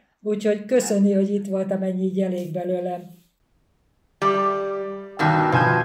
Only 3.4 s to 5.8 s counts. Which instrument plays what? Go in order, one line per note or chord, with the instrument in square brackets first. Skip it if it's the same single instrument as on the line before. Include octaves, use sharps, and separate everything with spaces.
[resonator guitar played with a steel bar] G3
[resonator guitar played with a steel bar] G2 B2 D#3 [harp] E6
[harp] B2 G#5 G6 [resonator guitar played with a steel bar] F3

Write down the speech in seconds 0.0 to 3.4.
úgyhogy köszöni, hogy itt voltam, ennyi így elég belőlem.